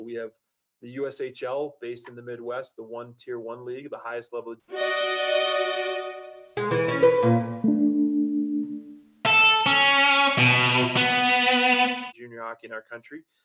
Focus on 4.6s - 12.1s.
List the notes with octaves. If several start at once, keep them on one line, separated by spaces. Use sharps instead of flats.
F#4 D5 D#5
G#3
E3
C#4
B4
A#2
A3 D4
A4
C#4
B2
B3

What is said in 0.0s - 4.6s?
We have the USHL based in the Midwest, the one tier one league, the highest level of